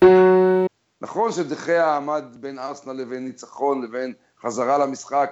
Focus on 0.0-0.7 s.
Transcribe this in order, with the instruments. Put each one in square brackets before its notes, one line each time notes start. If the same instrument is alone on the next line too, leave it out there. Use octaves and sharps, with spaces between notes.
[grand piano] F#3 F#4